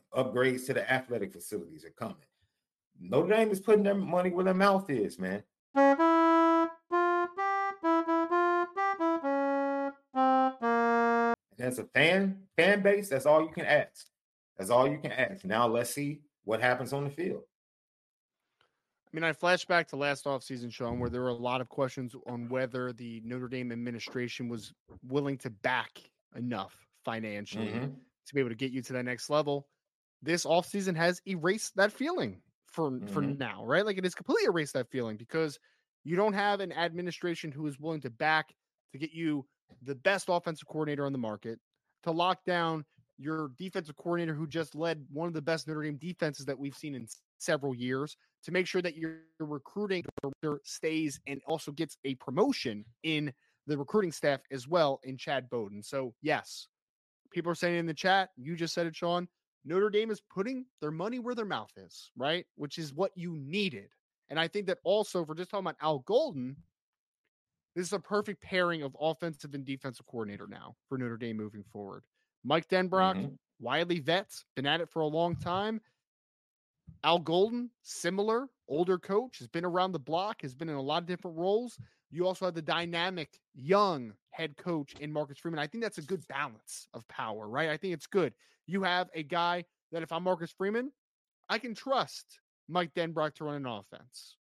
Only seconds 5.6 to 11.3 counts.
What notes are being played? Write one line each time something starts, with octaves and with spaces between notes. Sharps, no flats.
C#4
E4
F4
G4
E4
E4
F4
G4
E4
C#4
C4
A#3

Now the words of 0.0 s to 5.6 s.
Upgrades to the athletic facilities are coming. Notre Dame is putting their money where their mouth is, man.